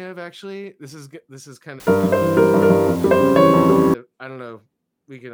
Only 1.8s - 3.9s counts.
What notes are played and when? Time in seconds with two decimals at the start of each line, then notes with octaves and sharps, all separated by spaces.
1.87 G2 A#4
2.04 G2
2.12 C5
2.21 E3
2.37 G3 A#4
2.54 G2
2.62 A#4
2.70 G2
2.86 F2
3.04 G3
3.11 C5
3.20 C#3
3.36 E3 C#5
3.54 F2
3.69 G3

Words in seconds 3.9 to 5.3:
of i don't know we can